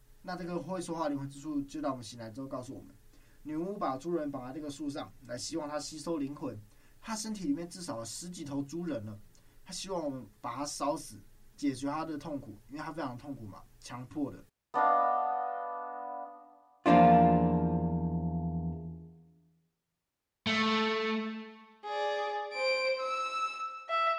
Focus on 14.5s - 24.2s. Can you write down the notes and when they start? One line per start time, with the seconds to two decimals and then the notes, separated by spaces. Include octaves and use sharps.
14.74 B3 D4 D#5 F5
16.86 E2 F3 A#3 D4 F4
20.47 A3
21.85 G#4 D5
22.53 C5 D7
23.00 E6
23.89 E5